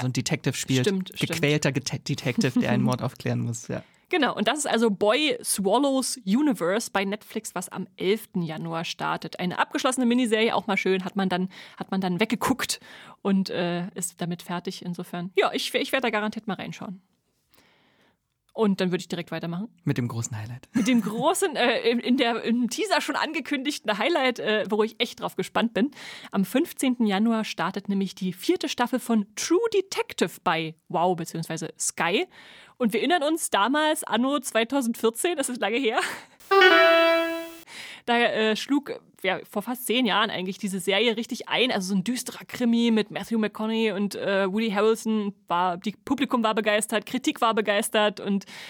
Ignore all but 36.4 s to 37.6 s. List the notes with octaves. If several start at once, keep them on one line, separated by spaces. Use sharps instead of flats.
G4
F#4
E4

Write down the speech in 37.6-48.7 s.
da äh, schlug ja, vor fast zehn Jahren eigentlich diese Serie richtig ein. Also so ein düsterer Krimi mit Matthew McConaughey und äh, Woody Harrelson. War, die Publikum war begeistert, Kritik war begeistert und